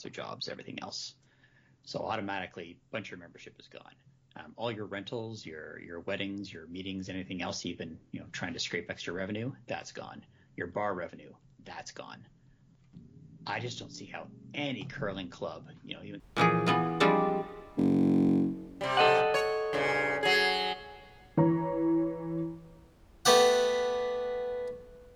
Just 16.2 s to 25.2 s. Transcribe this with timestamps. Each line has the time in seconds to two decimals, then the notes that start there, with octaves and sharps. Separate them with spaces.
16.36 A#2 E3 F3 G#4
16.66 E3 B3 F4
17.00 F3 G3 G#3 C4 D4
17.78 F#1
18.81 C3 G3
18.97 A4 D#5 F#5
19.34 C#5
19.73 G2 A#2 C#3
20.23 F#3 G#4
21.37 E3 C#5 A#5
23.25 A3 B3 G4 F#5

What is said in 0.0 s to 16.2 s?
their jobs, everything else. So automatically, bunch of your membership is gone. Um, all your rentals, your your weddings, your meetings, anything else been you know trying to scrape extra revenue, that's gone. Your bar revenue, that's gone. I just don't see how any curling club, you know, even